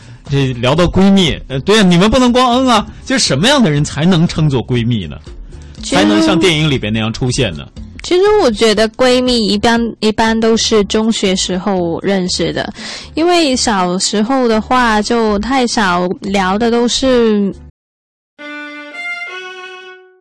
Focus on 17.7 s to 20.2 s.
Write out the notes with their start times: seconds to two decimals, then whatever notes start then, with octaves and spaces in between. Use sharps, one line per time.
18.38 D4
18.93 F5
19.29 F#4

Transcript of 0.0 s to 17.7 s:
这聊到闺蜜，呃，对啊，你们不能光嗯啊，就是什么样的人才能称作闺蜜呢？才能像电影里边那样出现呢？其实我觉得闺蜜一般一般都是中学时候认识的，因为小时候的话就太少聊的都是